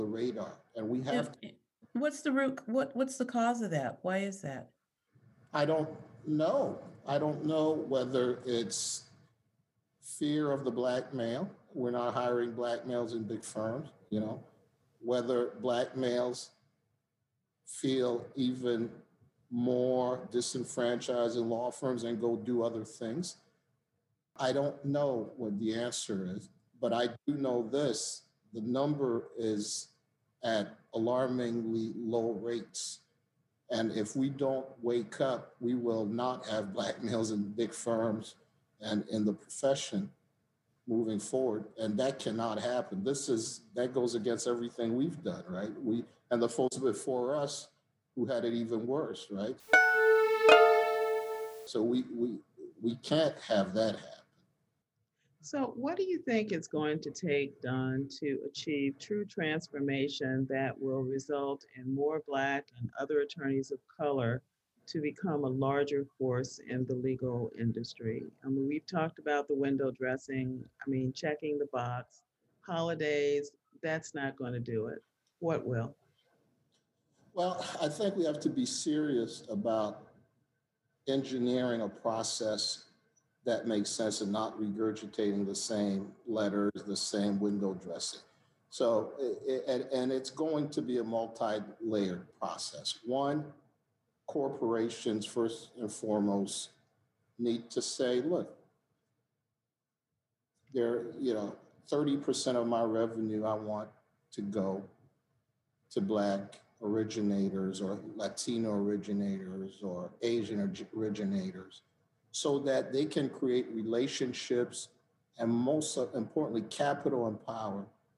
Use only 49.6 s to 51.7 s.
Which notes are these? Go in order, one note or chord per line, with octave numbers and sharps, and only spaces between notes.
A4 F#5
D#5 F5